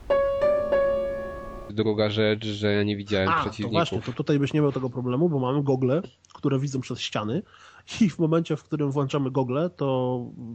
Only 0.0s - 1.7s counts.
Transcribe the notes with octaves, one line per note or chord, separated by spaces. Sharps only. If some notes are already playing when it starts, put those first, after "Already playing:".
C#5
D5
C#5